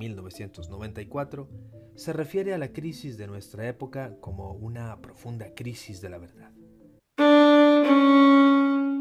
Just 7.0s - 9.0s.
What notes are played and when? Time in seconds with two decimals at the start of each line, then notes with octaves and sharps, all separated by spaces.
7.18 D4
7.84 C#4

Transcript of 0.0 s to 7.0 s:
1994, se refiere a la crisis de nuestra época como una profunda crisis de la verdad.